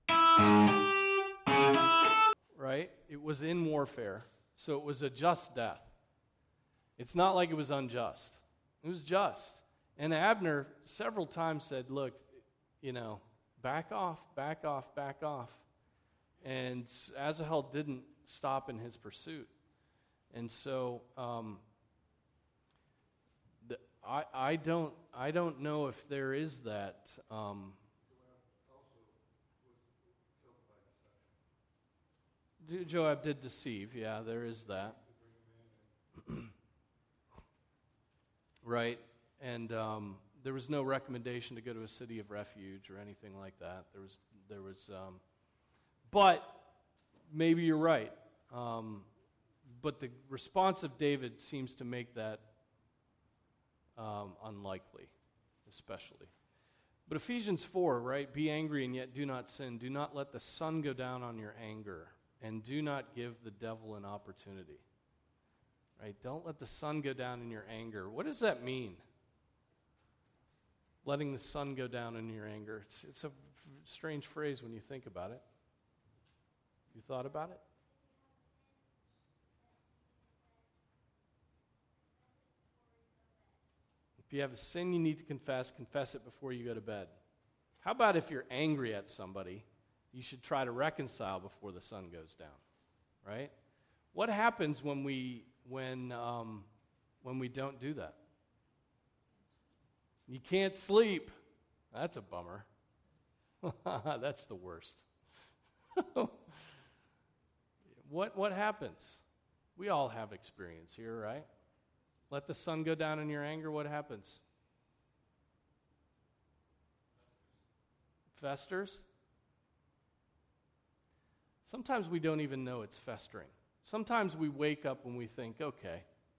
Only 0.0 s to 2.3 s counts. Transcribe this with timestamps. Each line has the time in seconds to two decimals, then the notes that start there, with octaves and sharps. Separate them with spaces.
0.10 E4
0.38 G#2
0.68 G4
1.48 C#3
1.75 E4
2.05 A4